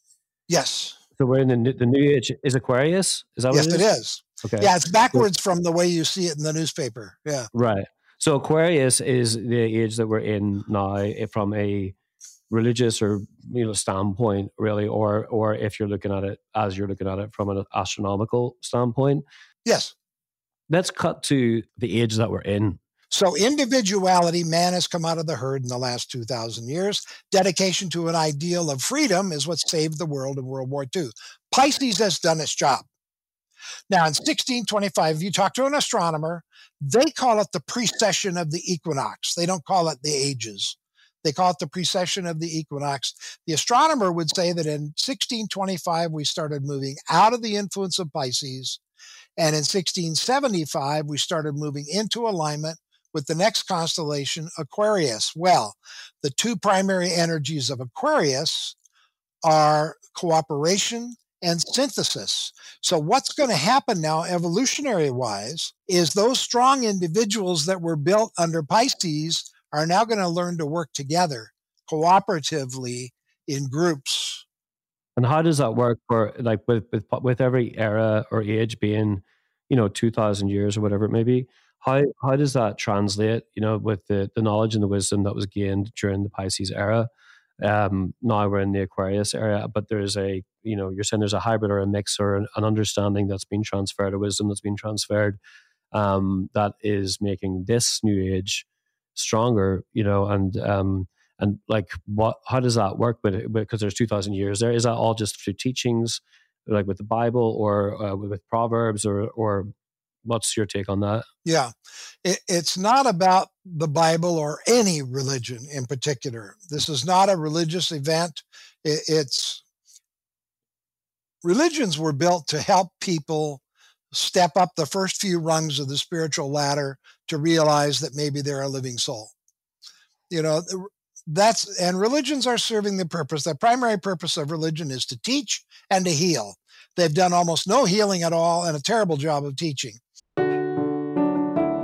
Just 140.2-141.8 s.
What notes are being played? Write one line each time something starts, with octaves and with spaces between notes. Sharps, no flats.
D3 F#4
D3
F#3 D4
D4
D2 E4